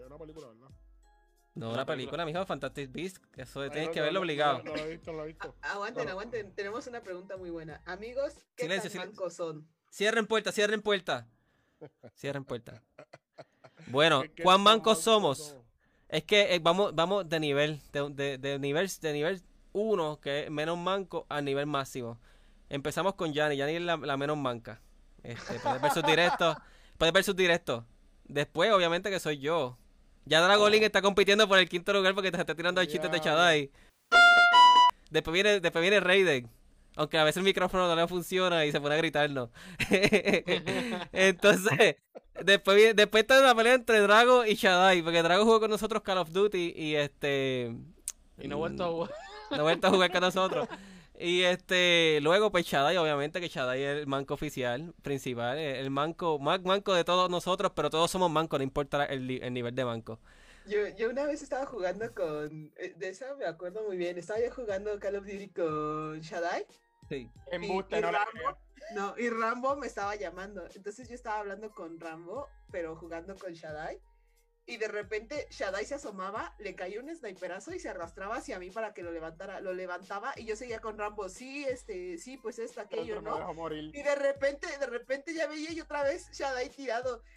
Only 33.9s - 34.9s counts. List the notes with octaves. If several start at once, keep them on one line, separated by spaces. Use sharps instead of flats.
F5
B5